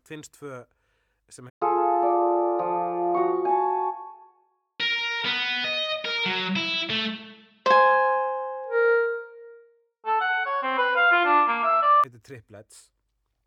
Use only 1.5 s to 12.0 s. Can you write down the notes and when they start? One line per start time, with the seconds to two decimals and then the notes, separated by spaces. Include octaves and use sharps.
1.61 F4 G#4 A4
2.02 D5
2.59 F3
3.14 F#4 A#5 C#6
3.45 G#5 A5
4.80 A#4
5.25 B3
5.64 D#5
6.05 A#4
6.26 F#3
6.56 E4
6.90 A3
7.66 C5 G#5
8.67 A#4
10.06 A4
10.21 F#5
10.45 C#5
10.62 C4
10.78 B4
10.96 F5
11.11 F4
11.25 D4
11.47 A#3
11.63 E5
11.82 D5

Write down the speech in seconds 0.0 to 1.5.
2 sem